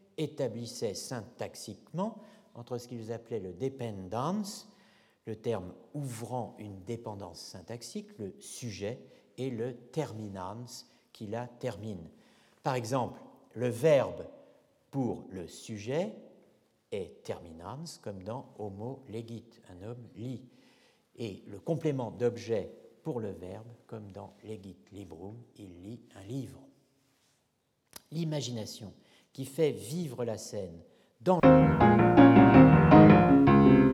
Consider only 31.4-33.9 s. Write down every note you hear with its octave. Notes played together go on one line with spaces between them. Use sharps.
D#2 C4 C5
F1
A#2 G#3 G#4
A#1
A#2 C#4
C2 C#4
D#2 C4
F1
G#2 D#3 D#4
A#1
C#3
C#2
C3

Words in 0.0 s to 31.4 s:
établissaient syntaxiquement entre ce qu'ils appelaient le dependence, le terme ouvrant une dépendance syntaxique, le sujet, et le terminans qui la termine. Par exemple, le verbe pour le sujet est terminans, comme dans homo legit, un homme lit, et le complément d'objet pour le verbe, comme dans legit librum, il lit un livre. L'imagination qui fait vivre la scène dans